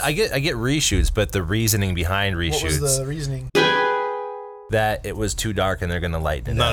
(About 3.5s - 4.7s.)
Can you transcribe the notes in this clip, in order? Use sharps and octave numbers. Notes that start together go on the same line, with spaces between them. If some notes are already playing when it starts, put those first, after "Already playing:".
G#4 B4 G5 G#5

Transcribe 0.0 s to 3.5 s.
I, I get I get reshoots, but the reasoning behind reshoots. What reshoots was the reasoning?